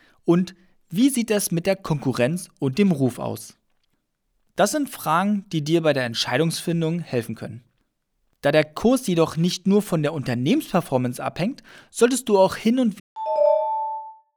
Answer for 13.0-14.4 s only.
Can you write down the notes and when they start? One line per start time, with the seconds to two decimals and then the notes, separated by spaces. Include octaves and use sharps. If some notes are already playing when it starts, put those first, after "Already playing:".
13.16 A5
13.26 D#5
13.36 D5
13.46 A5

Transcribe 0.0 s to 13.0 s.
Und wie sieht es mit der Konkurrenz und dem Ruf aus? Das sind Fragen, die dir bei der Entscheidungsfindung helfen können. Da der Kurs jedoch nicht nur von der Unternehmensperformance abhängt, solltest du auch hin und